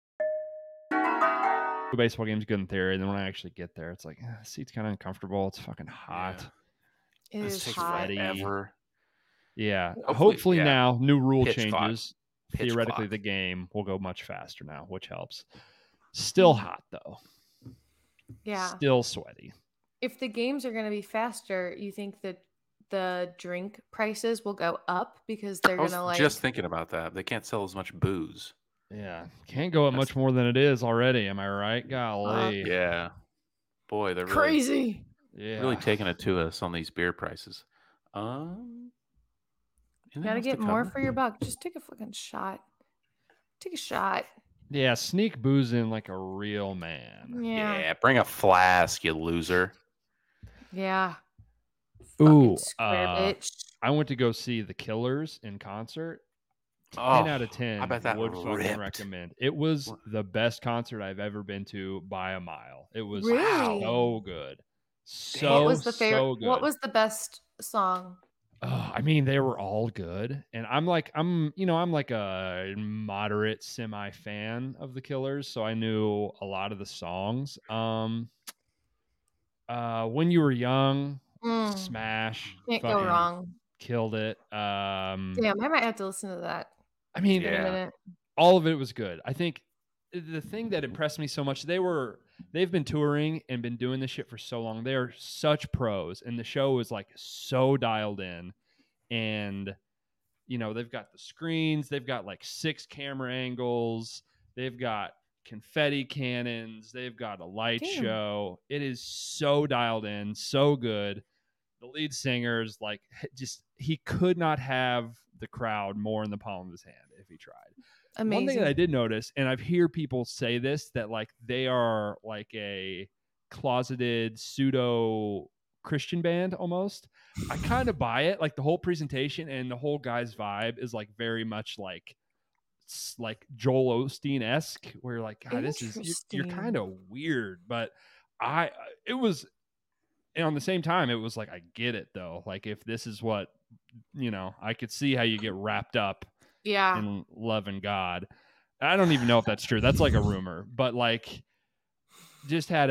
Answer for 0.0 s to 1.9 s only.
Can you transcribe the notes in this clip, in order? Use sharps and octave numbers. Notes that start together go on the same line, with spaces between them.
D#5
A3 C#4 D#4 F#4
A#3 E4
E4 F#4 E5 C6 D#6
D#4 A4 G5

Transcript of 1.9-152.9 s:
a baseball game is good in theory. And then when I actually get there, it's like eh, the seat's kind of uncomfortable. It's fucking hot. Yeah. It is hot. Forever. Yeah. Hopefully, Hopefully yeah. now new rule Pitch changes. Theoretically, clock. the game will go much faster now, which helps. Still hot though. Yeah. Still sweaty. If the games are going to be faster, you think that the drink prices will go up because they're going to like. Just thinking about that, they can't sell as much booze. Yeah, can't go up That's... much more than it is already. Am I right? Golly. Uh, yeah. Boy, they're really, crazy. Yeah. Really taking it to us on these beer prices. Um. You gotta get more for your buck. Just take a fucking shot. Take a shot. Yeah, sneak booze in like a real man. Yeah. yeah bring a flask, you loser. Yeah. Ooh, uh, I went to go see the Killers in concert. Oh, 10 out of 10 I bet that would ripped. fucking recommend. It was the best concert I've ever been to by a mile. It was really? so good. So, what was the favorite? So what was the best song? Oh, I mean, they were all good, and I'm like, I'm, you know, I'm like a moderate semi fan of the Killers, so I knew a lot of the songs. Um, uh, when you were young, mm. Smash, can't go wrong, killed it. Um, damn, I might have to listen to that. I mean, yeah. all of it was good. I think the thing that impressed me so much, they were they've been touring and been doing this shit for so long. They are such pros, and the show is like so dialed in. And you know, they've got the screens, they've got like six camera angles, they've got confetti cannons, they've got a light Damn. show. It is so dialed in, so good. the lead singer's like just he could not have the crowd more in the palm of his hand if he tried. Amazing. One thing that I did notice, and I've hear people say this, that like they are like a closeted pseudo Christian band almost. I kind of buy it. Like the whole presentation and the whole guy's vibe is like very much like like Joel Osteen esque, where you're like, God, this is you're, you're kind of weird. But I, it was, and on the same time, it was like I get it though. Like if this is what you know, I could see how you get wrapped up, yeah, in loving God. I don't even know if that's true. That's like a rumor, but like just had